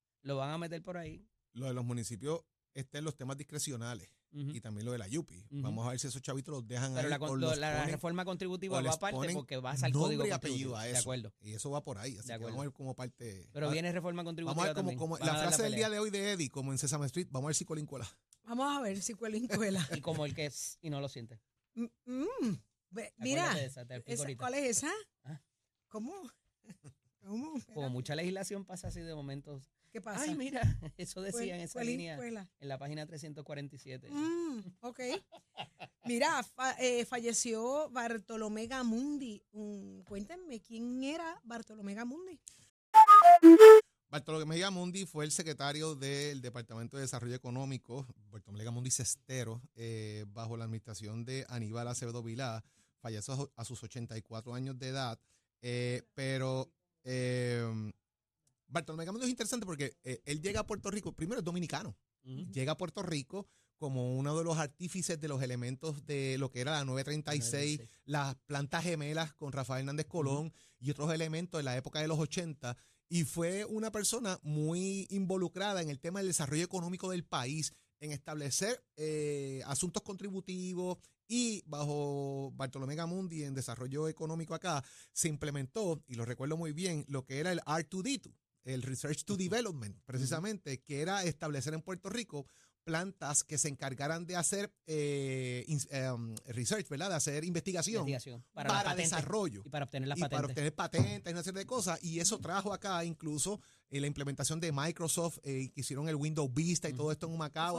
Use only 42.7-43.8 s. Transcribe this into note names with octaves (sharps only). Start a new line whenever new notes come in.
A5
D#6
F5
E4
A4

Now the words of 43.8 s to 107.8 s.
Bartolomé Gamundi fue el secretario del Departamento de Desarrollo Económico, Bartolomé Gamundi Cestero, eh, bajo la administración de Aníbal Acevedo Vilá. Falleció a su- a sus 84 años de edad, eh, pero eh, Bartolomé Gamundi es interesante porque eh, él llega a Puerto Rico, primero es dominicano, llega a Puerto Rico como uno de los artífices de los elementos de lo que era la 936, 936. las plantas gemelas con Rafael Hernández Colón y otros elementos de la época de los 80. Y fue una persona muy involucrada en el tema del desarrollo económico del país, en establecer eh, asuntos contributivos y bajo Bartolomé Gamundi en desarrollo económico acá se implementó, y lo recuerdo muy bien, lo que era el R2D2, el Research to Development, precisamente, que era establecer en Puerto Rico plantas que se encargaran de hacer eh, em, research, ¿verdad? De hacer investigación, Investigación. para, patentes desarrollo Y para obtener las y para patentes. obtener patentes y una serie de cosas. Y eso trajo acá incluso eh, la implementación de Microsoft, eh, que hicieron el Windows Vista y todo esto en Macao.